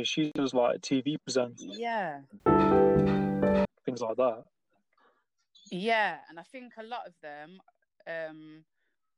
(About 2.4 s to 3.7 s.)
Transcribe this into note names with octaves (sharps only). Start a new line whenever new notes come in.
D2 D3 G3 E4 A4
G4 B4
D2 D3 G3
G3 A4 D5